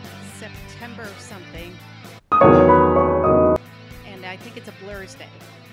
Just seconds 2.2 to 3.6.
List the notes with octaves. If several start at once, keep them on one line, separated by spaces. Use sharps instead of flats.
D#6
E2 D#3 F#3 C#5 C#6
B4 B5
C#5 C#6
E2 D#3 F#3 D#5 D#6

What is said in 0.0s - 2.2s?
September something,